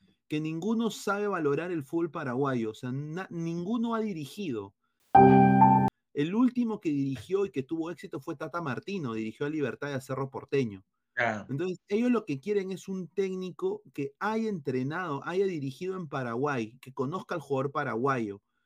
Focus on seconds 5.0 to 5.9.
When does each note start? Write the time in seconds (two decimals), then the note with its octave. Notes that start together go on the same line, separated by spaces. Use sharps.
5.15 C3 G3 G5
5.61 A5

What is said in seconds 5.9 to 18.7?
El último que dirigió y que tuvo éxito fue Tata Martino, dirigió a Libertad de Cerro Porteño. Entonces, ellos lo que quieren es un técnico que haya entrenado, haya dirigido en Paraguay, que conozca al jugador paraguayo.